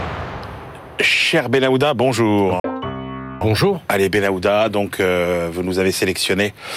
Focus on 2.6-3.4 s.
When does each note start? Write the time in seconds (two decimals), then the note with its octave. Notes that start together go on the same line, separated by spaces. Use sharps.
2.64 C4 A#4 G5
2.82 C2 C#6 F#7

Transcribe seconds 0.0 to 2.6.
Cher bonjour.